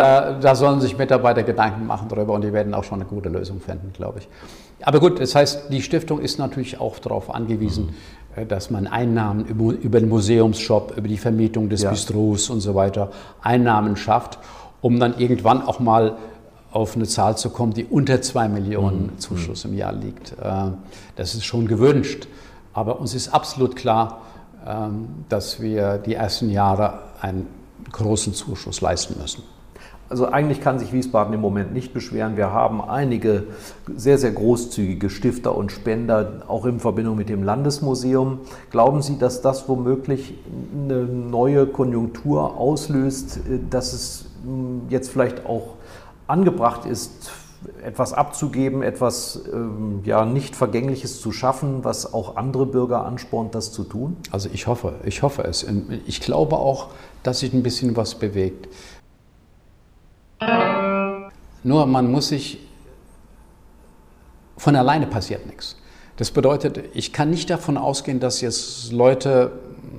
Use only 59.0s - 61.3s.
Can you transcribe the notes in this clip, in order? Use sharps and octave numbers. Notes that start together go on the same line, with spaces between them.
A3
A#3
F#3
D4
G3